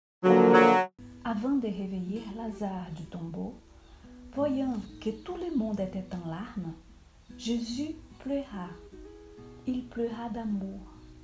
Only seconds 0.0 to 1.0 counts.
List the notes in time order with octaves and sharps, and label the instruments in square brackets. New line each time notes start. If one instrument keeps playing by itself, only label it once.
[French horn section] D3 F3 A#3 [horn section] F#3
[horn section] F#3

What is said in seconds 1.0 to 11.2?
avant de réveiller Lazare du tombeau, voyant que tout le monde était en larmes, Jésus pleura. Il pleura d'amour.